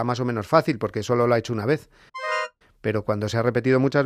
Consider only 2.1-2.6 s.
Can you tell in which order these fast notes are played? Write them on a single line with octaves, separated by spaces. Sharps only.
C6 C5 D#5 B4 F6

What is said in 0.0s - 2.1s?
más o menos fácil porque solo lo ha hecho una vez.